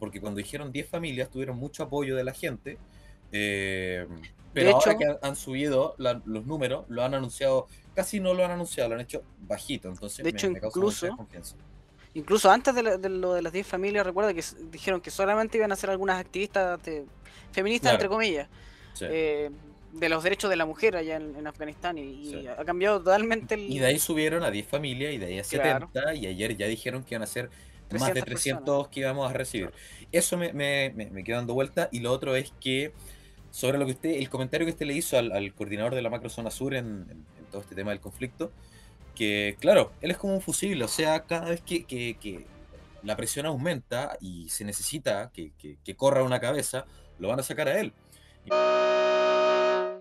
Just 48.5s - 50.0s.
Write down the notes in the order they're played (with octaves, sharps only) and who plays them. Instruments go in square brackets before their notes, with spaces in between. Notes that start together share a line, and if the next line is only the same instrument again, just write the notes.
[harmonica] F#3 D#5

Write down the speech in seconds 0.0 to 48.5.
porque cuando dijeron 10 familias tuvieron mucho apoyo de la gente, eh, pero ahora que han subido los números, lo han anunciado, casi no lo han anunciado, lo han hecho bajito, entonces de hecho, incluso, incluso antes de, lo de las 10 familias, recuerda que dijeron que solamente iban a ser algunas activistas feministas, entre comillas. Eh, de los derechos de la mujer allá en, Afganistán y, ha cambiado totalmente el... Y de ahí subieron a 10 familias y de ahí a 70 y ayer ya dijeron que iban a ser más de 300 que íbamos a recibir. Eso me, me, me, queda dando vuelta y lo otro es que sobre lo que usted, el comentario que usted le hizo al, coordinador de la macrozona sur en, todo este tema del conflicto, que claro, él es como un fusible, o sea, cada vez que, que, la presión aumenta y se necesita que, que corra una cabeza, lo van a sacar a él. Y